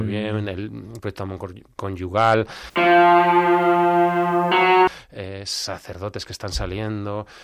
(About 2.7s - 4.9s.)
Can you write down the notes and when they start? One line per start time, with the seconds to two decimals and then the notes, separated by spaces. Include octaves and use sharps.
2.77 F3
4.51 F#3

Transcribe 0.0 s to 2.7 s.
mm. bien, el proyecto conyugal,